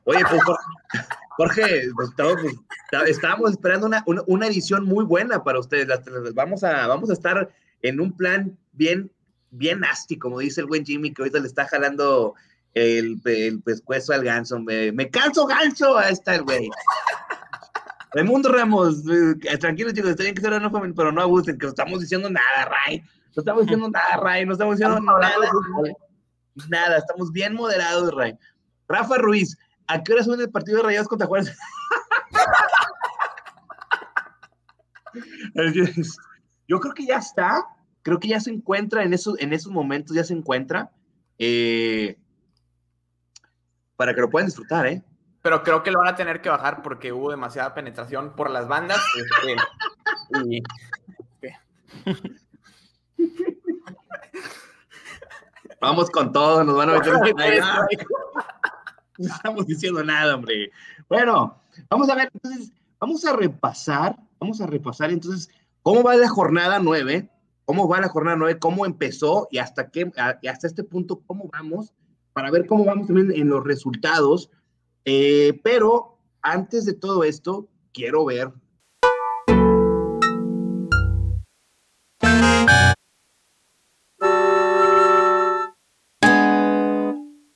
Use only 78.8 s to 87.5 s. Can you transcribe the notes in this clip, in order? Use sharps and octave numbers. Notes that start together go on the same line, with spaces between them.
B4 A5 B5 D6
C#2 E3 F#3 A#3 A4 B4
E6 A#6
B1 F#2 F6
E2 A3 A#3 F4 A4 G6
G#4 A#4 C5
F#2 B2 D5 F#5 G#5 G6
F#2
G3 F#4 G4 A5 E6
G#3 B3 D4 G#5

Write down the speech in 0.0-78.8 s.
Oye, pues Jorge, Jorge, pues, estamos, pues, está- estábamos esperando una, una, una edición muy buena para ustedes. Las- las- Vamos a, vamos a estar en un plan bien, bien nasty, como dice el buen Jimmy, que ahorita le está jalando el, el pescuezo al ganso. Me, me canso, ganso. Ahí está el güey. Raimundo Ramos, eh, tranquilos chicos, está bien que se no familia, pero no abusen, que no estamos diciendo nada, Ray. No estamos diciendo nada, Ray. No estamos diciendo nada. Nada, estamos bien moderados, Ray. Rafa Ruiz, ¿a qué hora son el partido de Rayados contra Juárez? Yo creo que ya está, creo que ya se encuentra en esos, en esos momentos, ya se encuentra. eh, para que lo puedan disfrutar, ¿eh? Pero creo que lo van a tener que bajar porque hubo demasiada penetración por las bandas. este, y Vamos con todo, nos van a meter. No estamos diciendo nada, hombre. Bueno, vamos a ver, entonces, vamos a repasar, vamos a repasar entonces cómo va la jornada 9, cómo va la jornada 9, cómo empezó y hasta qué, y hasta este punto, cómo vamos, para ver cómo vamos también en los resultados. Eh, pero antes de todo esto, quiero ver,